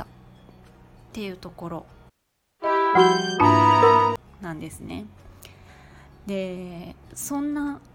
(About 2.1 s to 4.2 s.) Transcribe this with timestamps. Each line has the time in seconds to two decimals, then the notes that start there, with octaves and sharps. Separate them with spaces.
2.64 E4 G4 D#5
2.95 F3 G3 F#4 F#5 G6
3.40 G#2 A#3 B3 D4 E4 F4 A#5
3.83 A#4 B4 F#5 C6